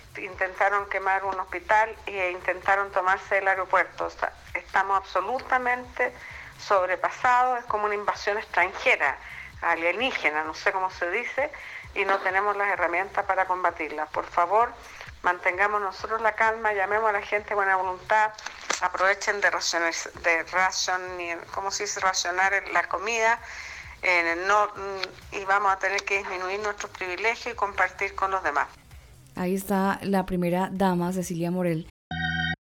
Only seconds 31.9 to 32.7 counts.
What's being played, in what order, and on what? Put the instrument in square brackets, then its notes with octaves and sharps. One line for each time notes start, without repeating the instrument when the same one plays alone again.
[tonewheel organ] E2 F#5 G6 A#6